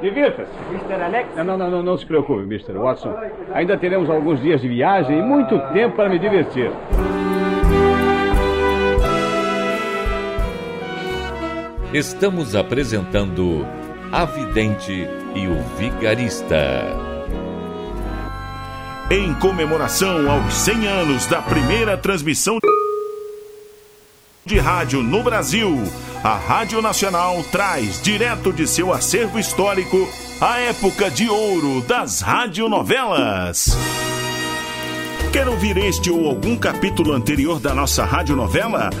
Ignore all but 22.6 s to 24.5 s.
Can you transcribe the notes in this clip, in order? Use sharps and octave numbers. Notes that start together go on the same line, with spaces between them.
G#4 A4